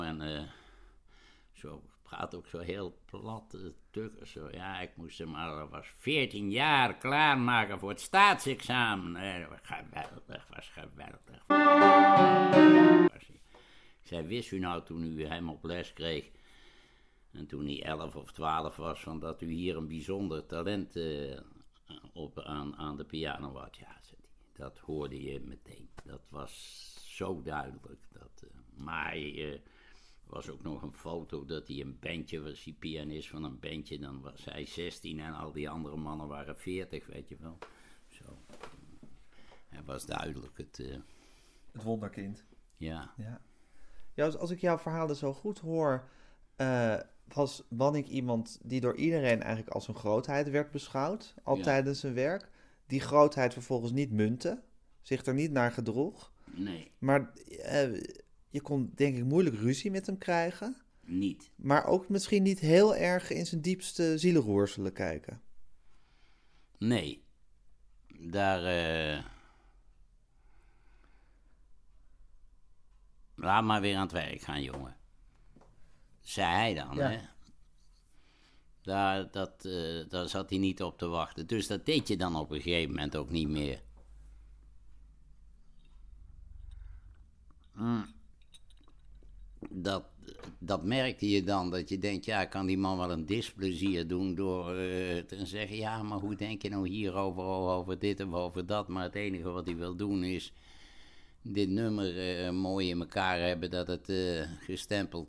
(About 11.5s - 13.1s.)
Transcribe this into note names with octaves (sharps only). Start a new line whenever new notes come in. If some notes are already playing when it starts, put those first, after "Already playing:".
Already playing: G3 D4 G4
G3 G4
F#3 F#4
F#3 D#4 F#4
F3 F4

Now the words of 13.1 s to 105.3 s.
was hij. Ik zei, wist u nou toen u hem op les kreeg, en toen hij 11 of 12 was, van dat u hier een bijzonder talent eh, op, aan, aan de piano had. Ja, dat hoorde je meteen. Dat was zo duidelijk. Dat, eh, maar eh, was ook nog een foto dat hij een bandje was, die pianist van een bandje. Dan was hij 16 en al die andere mannen waren 40, weet je wel. Zo. Hij was duidelijk het, eh, Het wonderkind. ja. Ja. ja als, als ik jouw verhalen zo goed hoor, eh, was Wannik iemand die door iedereen eigenlijk als een grootheid werd beschouwd, al Ja. tijdens zijn werk. Die grootheid vervolgens niet munte, zich er niet naar gedroeg. Nee, Maar eh, je kon denk ik moeilijk ruzie met hem krijgen. niet. Maar ook misschien niet heel erg in zijn diepste zielenroerselen kijken. Nee. Daar. eh Laat maar weer aan het werk gaan, jongen. Zei hij dan, Ja. hè? Daar, dat, eh, daar zat hij niet op te wachten. Dus dat deed je dan op een gegeven moment ook niet meer. Mm. Dat, dat merkte je dan, dat je denkt, ja, kan die man wel een displezier doen door eh, te zeggen, ja, maar hoe denk je nou hierover, of over dit of over dat? Maar het enige wat hij wil doen is dit nummer eh, mooi in elkaar hebben, dat het eh, gestempeld